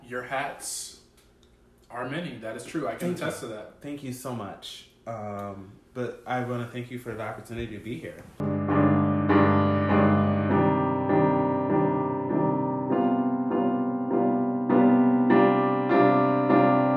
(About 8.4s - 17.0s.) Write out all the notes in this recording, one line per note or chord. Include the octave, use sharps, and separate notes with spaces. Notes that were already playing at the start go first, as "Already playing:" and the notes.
Already playing: G2 D3 G#3 D4
G2 D3 G#3 D4
G2 D3 G#3 D4
G2 D3 G#3 D4
C3 D#3 G3 D4
C3 D#3 G3 D4
C3 D#3 G3 D4
C3 D#3 G3 D4
C3 G3 B3 F4
C3 G3 B3 F4
C3 G3 B3 F4
C3 G3 B3 F4
C3 G3 D4 F4
C3 G3 D4 F4
C3 G3 D4 F4